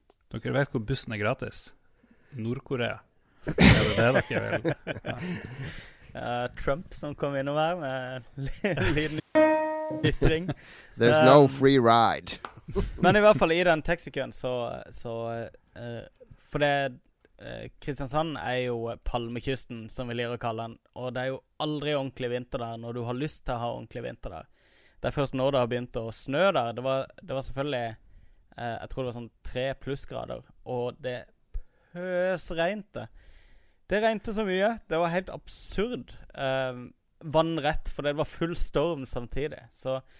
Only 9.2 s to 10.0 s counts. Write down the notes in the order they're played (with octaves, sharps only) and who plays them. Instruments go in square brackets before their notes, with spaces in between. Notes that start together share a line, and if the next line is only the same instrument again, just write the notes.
[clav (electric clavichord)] D#4